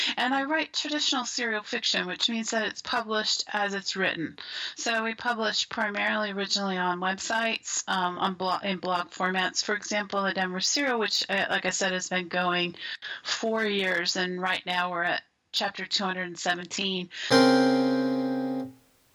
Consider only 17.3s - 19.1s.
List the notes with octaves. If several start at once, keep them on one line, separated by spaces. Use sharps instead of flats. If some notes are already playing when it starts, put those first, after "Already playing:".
C#3 C4 A#4 G5 C6